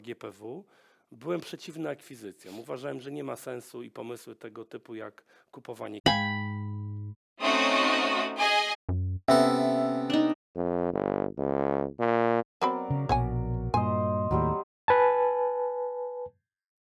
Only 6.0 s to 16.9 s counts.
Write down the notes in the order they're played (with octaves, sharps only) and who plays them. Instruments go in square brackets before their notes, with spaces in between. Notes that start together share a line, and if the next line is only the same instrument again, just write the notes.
[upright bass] G#2 [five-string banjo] F5 G5 G#5 [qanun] B5
[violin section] A3 C4 C#4 D#4 F#4 D#6
G#4 D#5 G#5
[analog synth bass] F#2
[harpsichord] C3 B3 A4 [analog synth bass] C#4 [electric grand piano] E5
[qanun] D4 D#4
[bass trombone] F2
G1
C#2
A#2
[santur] F#3 A#4 D5 [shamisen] B3 C4 B5
[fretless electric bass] C#3
[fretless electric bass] A#1 B2 [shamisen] C#5 F#5 G#5
[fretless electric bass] G2 A#2 [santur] C5 D#5 [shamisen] G#5
[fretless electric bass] D#2 A2 [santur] F#3 G3 C4
[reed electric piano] B4 G#5 A5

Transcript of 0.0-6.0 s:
GPW. Byłem przeciwny akwizycjom. Uważałem, że nie ma sensu i pomysły tego typu jak kupowanie